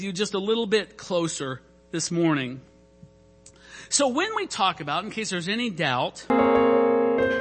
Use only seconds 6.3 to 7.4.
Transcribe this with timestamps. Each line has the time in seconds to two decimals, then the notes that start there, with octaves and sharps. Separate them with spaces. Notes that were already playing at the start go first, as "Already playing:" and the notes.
Already playing: A#3 C4 G#4
6.39 C#5
6.55 C#5
7.18 C5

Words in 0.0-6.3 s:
you just a little bit closer this morning. So when we talk about, in case there's any doubt,